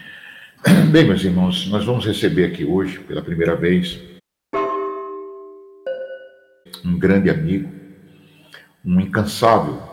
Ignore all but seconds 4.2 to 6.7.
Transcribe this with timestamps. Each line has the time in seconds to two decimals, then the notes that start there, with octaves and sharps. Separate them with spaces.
4.53 D#4 G4 A#4 E5 C6 D#6
5.87 C5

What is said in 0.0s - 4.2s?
Bem, meus irmãos, nós vamos receber aqui hoje, pela primeira vez,